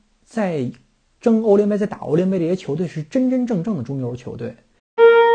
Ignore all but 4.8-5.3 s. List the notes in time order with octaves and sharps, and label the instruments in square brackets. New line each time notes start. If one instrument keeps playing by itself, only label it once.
[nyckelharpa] A#4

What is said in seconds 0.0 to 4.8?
在争欧联杯，在打欧联杯，这些球队是真真正正的中游球队，